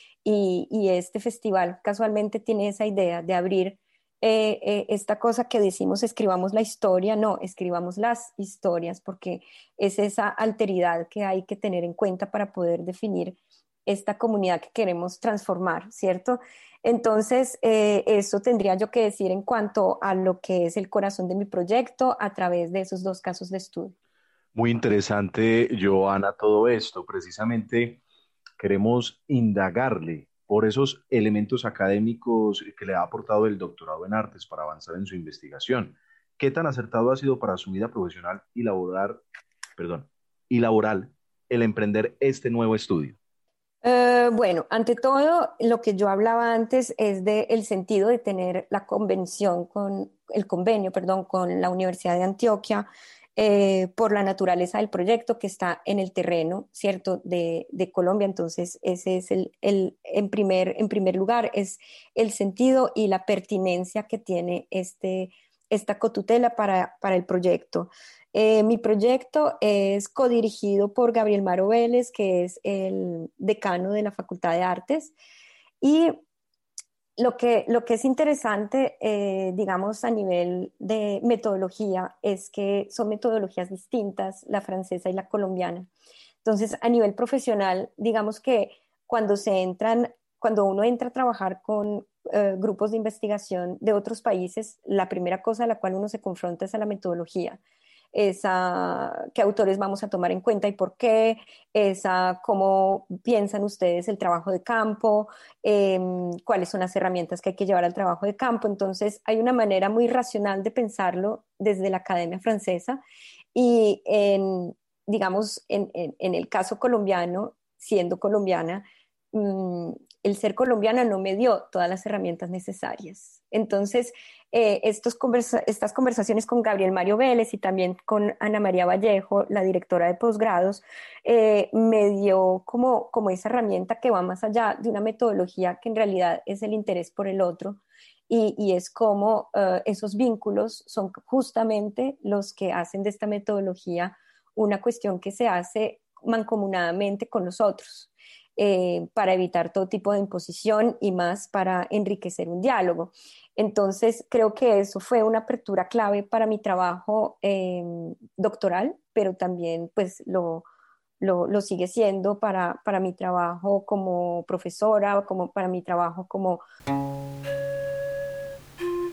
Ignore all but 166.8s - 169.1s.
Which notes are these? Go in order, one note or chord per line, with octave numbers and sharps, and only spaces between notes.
C#3
C#5
F4